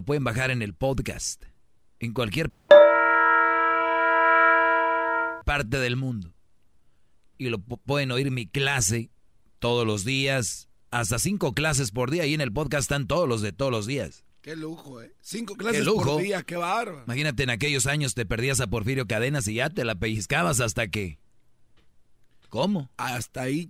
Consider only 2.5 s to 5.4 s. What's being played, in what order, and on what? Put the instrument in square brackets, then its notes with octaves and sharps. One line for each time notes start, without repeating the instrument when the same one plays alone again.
[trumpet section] E4 A#4 [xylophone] D5